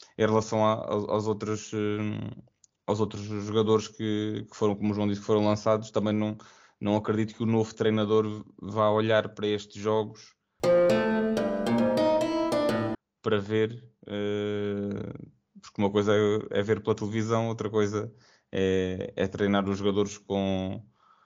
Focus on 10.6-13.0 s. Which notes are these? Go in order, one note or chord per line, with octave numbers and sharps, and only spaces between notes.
F3
A3
G2
A#2
G#2
D#4
E4
D4
A2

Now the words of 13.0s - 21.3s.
para ver, uh, porque uma coisa é, é, ver pela televisão, outra coisa é, é treinar os jogadores com,